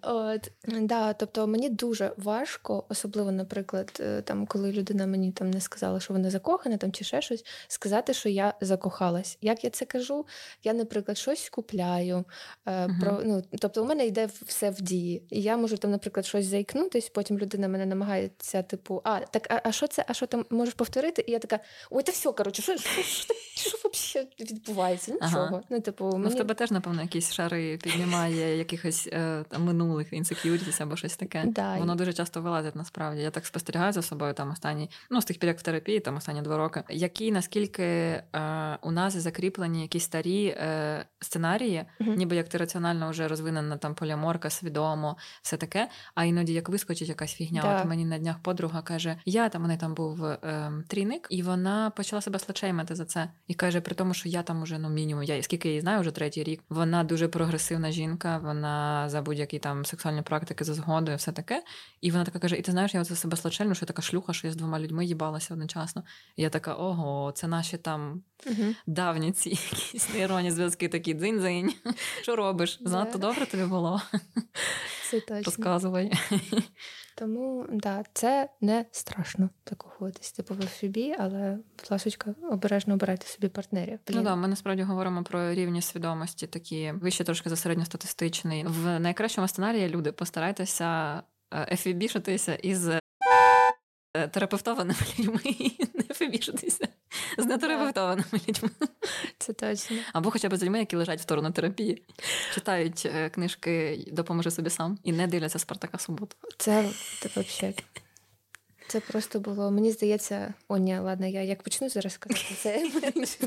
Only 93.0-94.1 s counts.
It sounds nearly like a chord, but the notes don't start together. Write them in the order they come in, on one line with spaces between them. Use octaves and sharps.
G5 B4 A5